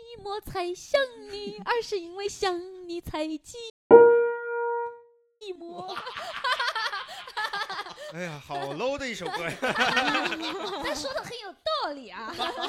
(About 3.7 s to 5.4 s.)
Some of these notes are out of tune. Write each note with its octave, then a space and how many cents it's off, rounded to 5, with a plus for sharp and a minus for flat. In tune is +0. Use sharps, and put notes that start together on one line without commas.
A#4 +20